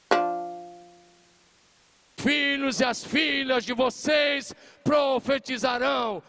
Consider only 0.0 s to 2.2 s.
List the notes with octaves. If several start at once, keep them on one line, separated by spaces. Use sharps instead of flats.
F3 D4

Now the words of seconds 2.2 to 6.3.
filhos e as filhas de vocês profetizarão,